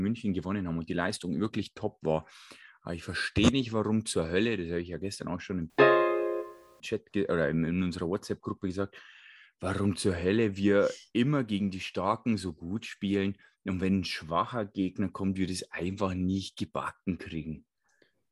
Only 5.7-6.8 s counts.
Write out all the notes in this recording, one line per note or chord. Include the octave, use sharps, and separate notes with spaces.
F4 G#4 C5 C#5 D#5